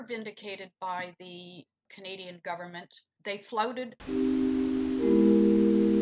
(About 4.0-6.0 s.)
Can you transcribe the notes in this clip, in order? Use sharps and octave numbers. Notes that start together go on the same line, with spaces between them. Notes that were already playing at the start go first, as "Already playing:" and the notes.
C4 D#4 G4
G#3 B3 E4 G4 A#4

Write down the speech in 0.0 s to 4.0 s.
vindicated by the Canadian government. They flouted